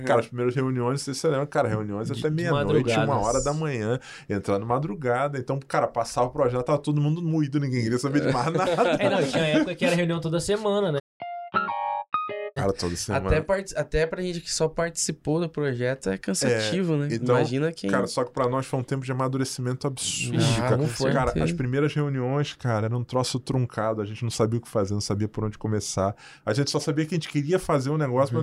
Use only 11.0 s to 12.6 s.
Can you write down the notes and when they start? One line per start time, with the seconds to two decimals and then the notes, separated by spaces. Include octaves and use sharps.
11.22 F5
11.54 F#3 G#3 E6 F6
11.68 D5 G5 G#5 A#5 C#6
12.14 D#6
12.29 G#4 D5 D#5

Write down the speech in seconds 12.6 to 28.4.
Cara, toda semana. Até, part... Até pra gente que só participou do projeto é cansativo, né? Então, Imagina quem. Cara, só que pra nós foi um tempo de amadurecimento absurdo, Ah, cara. certeza. Cara, as primeiras reuniões, cara, era um troço truncado. A gente não sabia o que fazer, não sabia por onde começar. A gente só sabia que a gente queria fazer um negócio, Uhum.